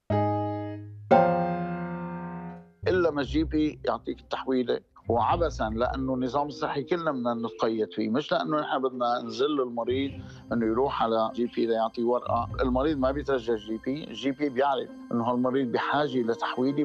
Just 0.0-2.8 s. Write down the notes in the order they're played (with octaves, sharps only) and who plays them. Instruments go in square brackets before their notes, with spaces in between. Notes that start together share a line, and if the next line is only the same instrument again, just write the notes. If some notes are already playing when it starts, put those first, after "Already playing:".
[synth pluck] G#2 [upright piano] D#4 G#4
[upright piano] E2 F3 [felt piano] C5 F5 [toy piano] C#5 G5 A#5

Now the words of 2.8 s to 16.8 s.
إلا ما ال GP يعطيك التحويله وعبثا لأنه النظام الصحي كلنا بدنا نتقيد فيه مش لأنه نحن بدنا نزل المريض إنه يروح على GP ليعطي ورقة. المريض ما بيترجى ال GP ال GP بيعرف إنه هالمريض بحاجة لتحويله